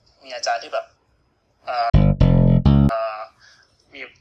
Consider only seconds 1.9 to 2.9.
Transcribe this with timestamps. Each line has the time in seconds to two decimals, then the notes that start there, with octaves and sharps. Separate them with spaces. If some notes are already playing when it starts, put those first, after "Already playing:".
1.93 G1
2.20 F1
2.65 C#2